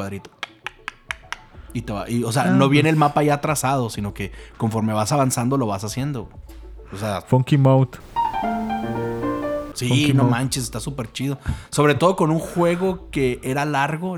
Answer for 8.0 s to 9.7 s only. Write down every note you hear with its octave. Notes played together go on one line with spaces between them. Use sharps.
A#5
A5
G5
A3 F5
G5
A#2
A#4
D4 C5
D5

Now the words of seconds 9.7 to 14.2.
Sí, Funky no Mode. manches, está súper chido. Sobre todo con un juego que era largo.